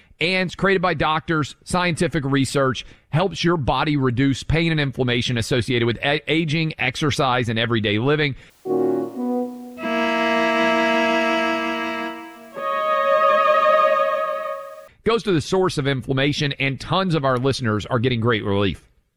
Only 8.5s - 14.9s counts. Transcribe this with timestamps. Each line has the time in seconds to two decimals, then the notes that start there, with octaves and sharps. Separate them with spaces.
8.66 A#2 D#3 C#4 F#4
9.16 B3
9.82 A#3 E4
12.55 C#5 D#5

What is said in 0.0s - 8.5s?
and it's created by doctors, scientific research, helps your body reduce pain and inflammation associated with aging, exercise, and everyday living.